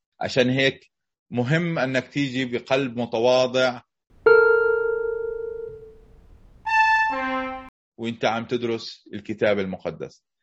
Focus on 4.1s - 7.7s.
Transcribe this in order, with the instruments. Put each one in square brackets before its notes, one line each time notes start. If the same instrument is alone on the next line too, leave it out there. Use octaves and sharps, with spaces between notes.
[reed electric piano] A4 A#4 F6
[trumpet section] A5
C4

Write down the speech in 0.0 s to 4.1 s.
عشان هيك مهم أنك تيجي بقلب متواضع